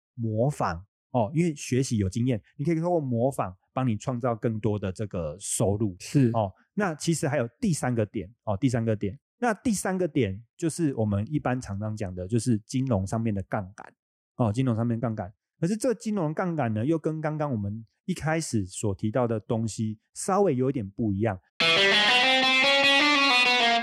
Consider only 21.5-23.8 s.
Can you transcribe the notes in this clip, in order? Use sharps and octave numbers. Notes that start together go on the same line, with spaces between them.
E3
G3
G#3
B3
C4
C4
C#4
C#4
D4
C#4
B3
B3
A#3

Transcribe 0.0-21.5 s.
模仿哦，因为学习有经验，你可以透过模仿帮你创造更多的这个收入。是哦，那其实还有第三个点哦，第三个点，那第三个点就是我们一般常常讲的，就是金融上面的杠杆哦，金融上面的杠杆。可是这金融杠杆呢，又跟刚刚我们一开始所提到的东西稍微有一点不一样。